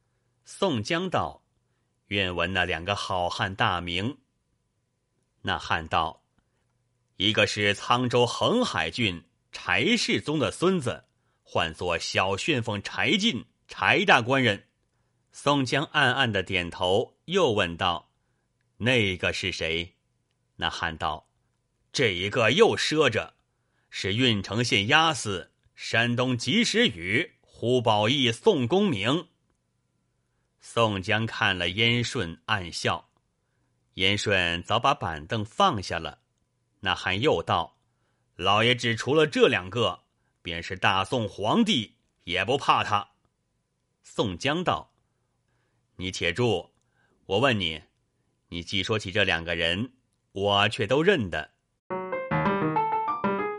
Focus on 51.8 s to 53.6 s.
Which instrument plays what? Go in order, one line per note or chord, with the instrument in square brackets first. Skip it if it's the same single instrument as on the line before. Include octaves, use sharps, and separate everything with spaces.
[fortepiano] F#3
C5
D#2
G3
D#3
A4
A4
D6
G3
G#4